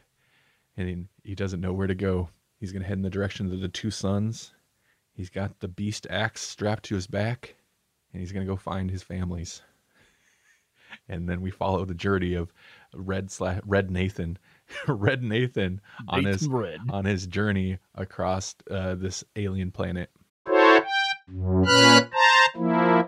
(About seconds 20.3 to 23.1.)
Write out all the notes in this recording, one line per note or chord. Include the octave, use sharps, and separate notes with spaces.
E4 F#4 A4 C5 C#5
G5
F#2
A#2 C#4 B4 B5 F6 F#6
C5 A5 A#5
F3 A#3 E4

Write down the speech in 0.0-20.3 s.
and he, he doesn't know where to go he's going to head in the direction of the two sons. he's got the beast axe strapped to his back and he's going to go find his families and then we follow the journey of red slash red nathan red nathan on his Red. on his journey across uh, this alien planet